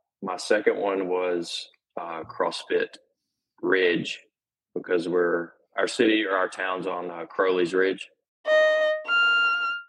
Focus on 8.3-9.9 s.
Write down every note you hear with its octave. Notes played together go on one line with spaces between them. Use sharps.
D#5
F6